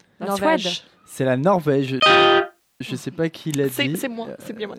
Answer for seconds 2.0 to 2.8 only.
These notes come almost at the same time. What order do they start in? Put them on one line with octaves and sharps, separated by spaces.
D#5 G4 F4